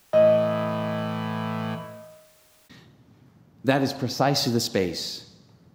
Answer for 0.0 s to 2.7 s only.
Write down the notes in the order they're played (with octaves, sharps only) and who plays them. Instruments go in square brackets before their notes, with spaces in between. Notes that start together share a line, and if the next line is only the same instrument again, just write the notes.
[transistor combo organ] A2 E3 [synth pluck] D#5